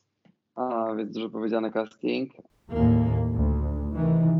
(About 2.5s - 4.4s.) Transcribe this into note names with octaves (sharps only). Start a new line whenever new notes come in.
D#2 A2 A#3
D2
C3 D#3 E3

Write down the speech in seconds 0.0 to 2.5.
A, więc dużo powiedziane casting